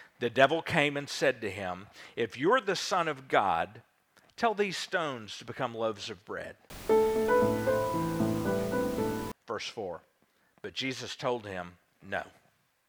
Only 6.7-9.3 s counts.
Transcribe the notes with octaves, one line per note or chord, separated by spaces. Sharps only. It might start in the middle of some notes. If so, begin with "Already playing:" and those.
A3 A4
A3
B4
A2
A3 C5
E3
A2
G3 B4
C4 B4
A2 A4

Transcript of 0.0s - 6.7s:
the devil came and said to him, If you're the Son of God, tell these stones to become loaves of bread.